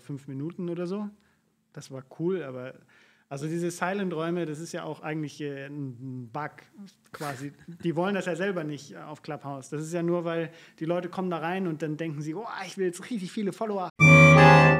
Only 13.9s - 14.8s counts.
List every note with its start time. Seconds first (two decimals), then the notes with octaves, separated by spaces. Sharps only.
14.00 E2 D#3 C#4 D6
14.36 G#2 G4 G#4 A5